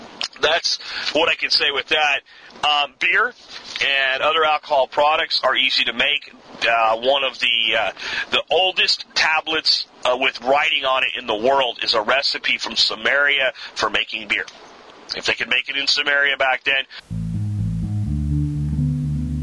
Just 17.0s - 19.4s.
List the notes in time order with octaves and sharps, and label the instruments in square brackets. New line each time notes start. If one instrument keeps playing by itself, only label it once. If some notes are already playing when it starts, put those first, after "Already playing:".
[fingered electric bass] A1
G#2
A1
G#2
D2
D3
D2
A3
D3 B3
D2
B3
D3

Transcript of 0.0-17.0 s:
that's what I can say with that. Um, beer and other alcohol products are easy to make. Uh, one of the uh, the oldest tablets uh, with writing on it in the world is a recipe from Sumeria for making beer. If they could make it in Sumeria back then,